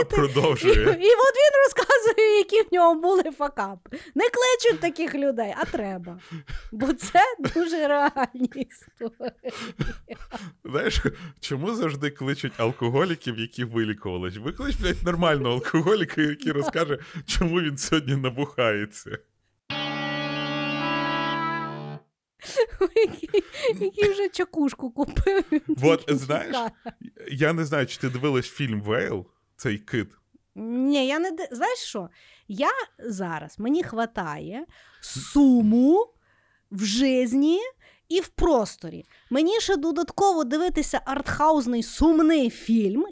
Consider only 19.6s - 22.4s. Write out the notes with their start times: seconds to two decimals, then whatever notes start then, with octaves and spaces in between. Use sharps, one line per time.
19.71 D2 C#4 D4
20.80 E4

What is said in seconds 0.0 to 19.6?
Продовжує. І, і от він розказує, які в нього були факапи. Не кличуть таких людей, а треба. Бо це дуже реальні історії. Знаєш, чому завжди кличуть алкоголіків, які вилікувались? Виклич, блядь, нормального алкоголіка, який розкаже, чому він сьогодні набухається.